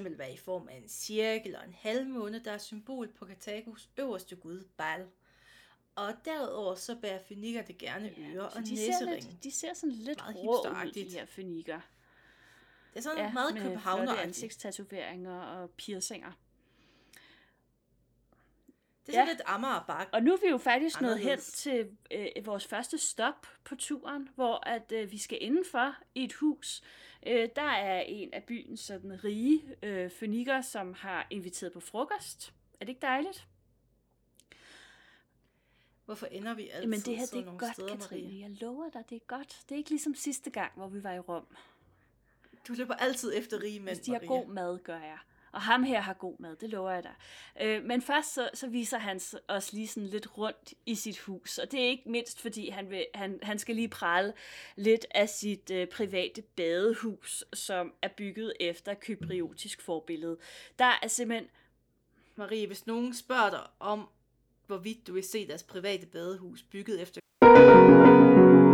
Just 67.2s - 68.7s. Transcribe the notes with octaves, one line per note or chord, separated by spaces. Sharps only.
B3 A#4
C#3 B4
A#4
F#3
C#3
A#4
B3 B4
C#3
F#3
C#3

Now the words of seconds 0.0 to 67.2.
være i form af en cirkel og en halvmåne, der er symbol på Karthagos øverste gud, Baal. Og derudover så bærer fønikker det gerne ja, ører og de næsering. Ser lidt, de ser sådan lidt rå ud, de her fønikker. Det er sådan ja, meget københavner ansigtstatoveringer og piercinger. Det er ja. lidt Amager Og nu er vi jo faktisk nået hen til øh, vores første stop på turen, hvor at øh, vi skal indenfor i et hus. Øh, der er en af byens sådan rige øh, fønikker, som har inviteret på frokost. Er det ikke dejligt? Hvorfor ender vi altid Men det her, det er godt, steder, Katrine. Marie? Jeg lover dig, det er godt. Det er ikke ligesom sidste gang, hvor vi var i Rom. Du løber altid efter rige mænd, Hvis de har god mad, gør jeg. Og ham her har god mad, det lover jeg dig. Øh, men først så, så viser han os lige sådan lidt rundt i sit hus, og det er ikke mindst fordi han, vil, han, han skal lige prale lidt af sit øh, private badehus, som er bygget efter kypriotisk forbillede. Der er simpelthen... Marie, hvis nogen spørger dig om, hvorvidt du vil se deres private badehus bygget efter